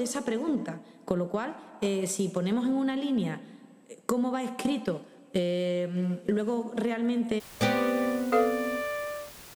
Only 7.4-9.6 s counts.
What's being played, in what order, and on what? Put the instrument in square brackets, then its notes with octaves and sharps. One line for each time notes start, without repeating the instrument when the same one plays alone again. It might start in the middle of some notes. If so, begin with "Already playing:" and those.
[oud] B3 C4 G4 [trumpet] D5
[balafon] A4 B4 F5 [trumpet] D5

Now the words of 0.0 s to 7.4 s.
esa pregunta. Con lo cual, eh, si ponemos en una línea cómo va escrito eh, luego realmente